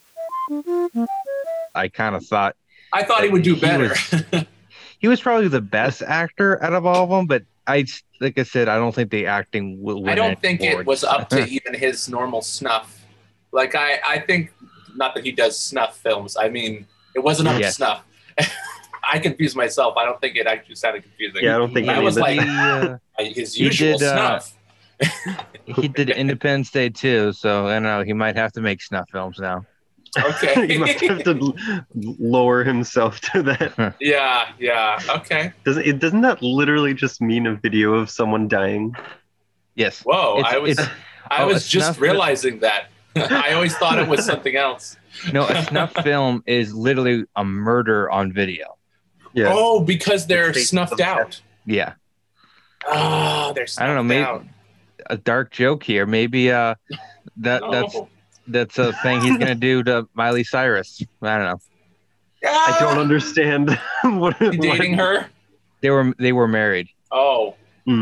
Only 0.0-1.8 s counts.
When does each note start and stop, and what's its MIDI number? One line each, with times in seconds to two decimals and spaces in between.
0.17 0.28 76
0.31 0.46 84
0.49 0.60 62
0.66 0.86 65
0.95 1.04 58
1.08 1.21 79
1.26 1.45 73
1.45 1.63 76